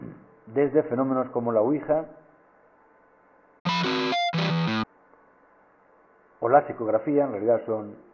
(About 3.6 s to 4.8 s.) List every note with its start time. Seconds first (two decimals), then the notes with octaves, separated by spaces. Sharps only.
3.66 F3 B5
3.84 C4 F#4
4.12 F5
4.34 E3 G3
4.50 E2
4.67 A2